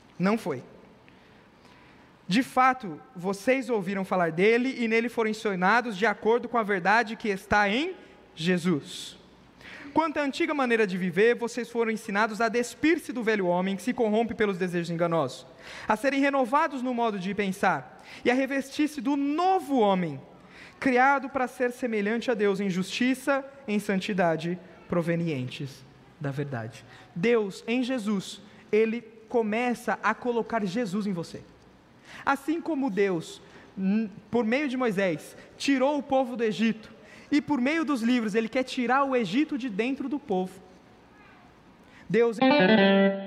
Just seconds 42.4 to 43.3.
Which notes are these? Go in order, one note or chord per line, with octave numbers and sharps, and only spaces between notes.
C4
D4
F#3
A3
G3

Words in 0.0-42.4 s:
Não foi. De fato, vocês ouviram falar dele e nele foram ensinados de acordo com a verdade que está em Jesus. Quanto à antiga maneira de viver, vocês foram ensinados a despir-se do velho homem que se corrompe pelos desejos enganosos, a serem renovados no modo de pensar e a revestir-se do novo homem, criado para ser semelhante a Deus em justiça, em santidade, provenientes da verdade. Deus, em Jesus, ele começa a colocar Jesus em você. Assim como Deus, por meio de Moisés, tirou o povo do Egito, e por meio dos livros, ele quer tirar o Egito de dentro do povo. Deus